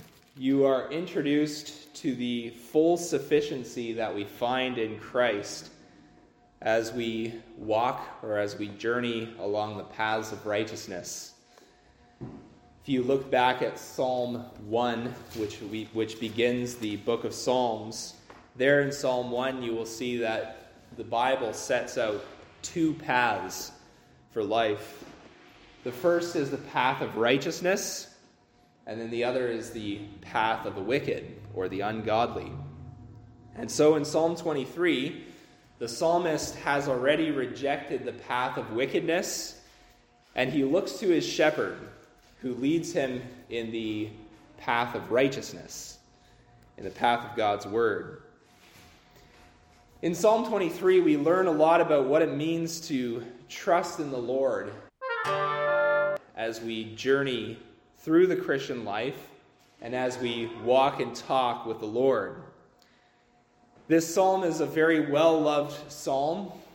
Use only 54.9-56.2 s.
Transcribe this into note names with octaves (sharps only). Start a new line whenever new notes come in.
C5
A#4
A4
D3 G3 D4 G4
A4
F4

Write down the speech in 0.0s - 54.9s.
you are introduced to the full sufficiency that we find in Christ as we walk or as we journey along the paths of righteousness. If you look back at Psalm 1, which, we, which begins the book of Psalms, there in Psalm 1 you will see that the Bible sets out two paths for life. The first is the path of righteousness, and then the other is the path of the wicked or the ungodly. And so in Psalm 23, the psalmist has already rejected the path of wickedness, and he looks to his shepherd, who leads him in the path of righteousness, in the path of God's word. In Psalm 23, we learn a lot about what it means to trust in the Lord